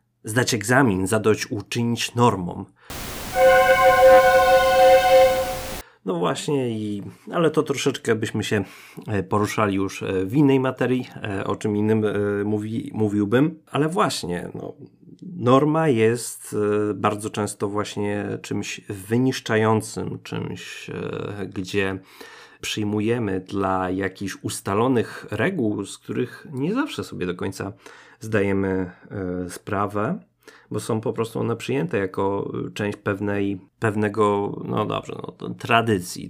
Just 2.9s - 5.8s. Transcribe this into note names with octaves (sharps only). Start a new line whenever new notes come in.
C5 F#5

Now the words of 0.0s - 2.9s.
zdać egzamin, zadość uczynić normom.